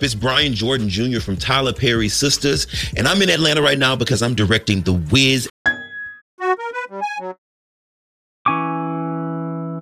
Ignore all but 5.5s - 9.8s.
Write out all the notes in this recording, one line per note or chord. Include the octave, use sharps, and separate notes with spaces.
G#6
F#4
A#4
B4
G3
G#5
F#3
E3 C#4 G#5 C#6 D6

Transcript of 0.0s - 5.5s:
It's Brian Jordan Jr. from Tyler Perry Sisters, and I'm in Atlanta right now because I'm directing The Wiz